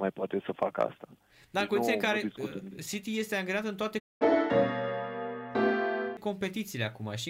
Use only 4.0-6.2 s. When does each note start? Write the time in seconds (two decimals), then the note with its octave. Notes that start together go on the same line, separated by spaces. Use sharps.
4.21 A#3 D4 E4 F#4 A4
4.50 B2 G3 A#3 C#5 F5 A#6
5.55 A3 B3 F4 G4